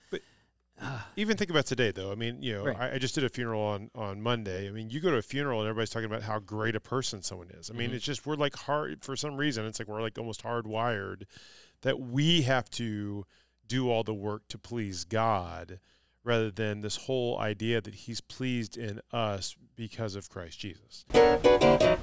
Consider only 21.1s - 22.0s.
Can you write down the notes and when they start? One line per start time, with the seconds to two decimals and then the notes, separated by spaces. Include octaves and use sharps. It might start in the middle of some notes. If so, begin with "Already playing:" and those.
21.14 B3 D4 A4 A#4 C#5
21.44 D4 F#4 G#4 B4
21.61 D3 A#3 C4 E4 G4
21.80 E3 F#3 D#4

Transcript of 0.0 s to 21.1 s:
But ah. Even think about today, though. I mean, you know, Right. I, I just did a funeral on on Monday. I mean, you go to a funeral and everybody's talking about how great a person someone is. I mean, mm-hmm. it's just we're like hard for some reason. It's like we're like almost hardwired that we have to do all the work to please God, rather than this whole idea that He's pleased in us because of Christ Jesus.